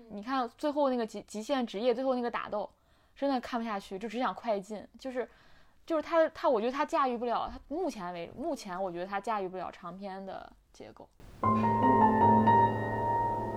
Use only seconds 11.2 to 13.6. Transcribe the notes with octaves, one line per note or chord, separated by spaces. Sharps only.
A2 C6
A#5
A3 C4 A#5
A5
A2 A#5
A#5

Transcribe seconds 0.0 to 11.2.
你看最后那个极极限职业最后那个打斗。真的看不下去，就只想快进，就是。就是他，他，我觉得他驾驭不了。他目前为目前，我觉得他驾驭不了长篇的结构。